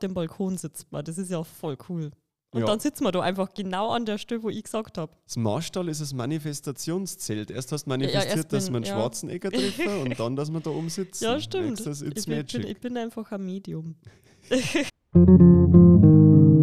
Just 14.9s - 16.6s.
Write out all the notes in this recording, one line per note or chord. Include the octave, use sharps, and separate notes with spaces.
F2 F3
F#3
C#3
F3
F2
G#2 F3
G#2
D#3
G#2
C#3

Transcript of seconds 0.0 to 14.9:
dem Balkon sitzt man. Das ist ja voll cool. Und Ja. dann sitzen wir da einfach genau an der Stelle, wo ich gesagt habe. Das Marstall ist ein Manifestationszelt. Erst hast du manifestiert, dass bin- wir einen ja. Schwarzenegger treffen und dann, dass wir da oben sitzen. Ja, stimmt. Das it's ich, bin, ich bin einfach ein Medium.